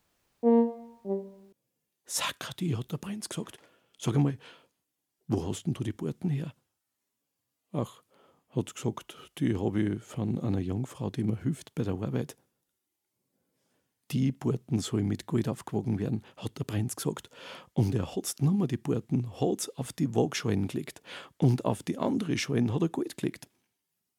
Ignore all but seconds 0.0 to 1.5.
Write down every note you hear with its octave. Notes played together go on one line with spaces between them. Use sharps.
A#3
G3